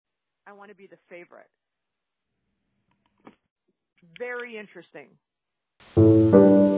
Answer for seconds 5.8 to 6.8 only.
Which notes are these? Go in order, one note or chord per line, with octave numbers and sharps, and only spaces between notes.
A2
G3 D4 G4 B4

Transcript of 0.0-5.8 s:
I want to be the favorite. Very interesting.